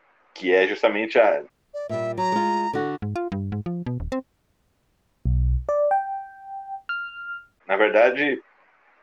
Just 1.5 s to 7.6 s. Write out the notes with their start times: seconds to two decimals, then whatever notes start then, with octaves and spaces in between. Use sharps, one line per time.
1.74 D5
1.89 A#2 G3 E5
2.18 F#3 A#5
2.32 G#3 F4
2.73 D3 F#4
3.02 G#2
3.16 F4
3.32 G2
3.52 G#2
3.66 F3
3.86 B2
4.00 D#1
4.12 C4
5.25 B1
5.69 D5
5.91 G5
6.89 F6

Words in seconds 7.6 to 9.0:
Na verdade,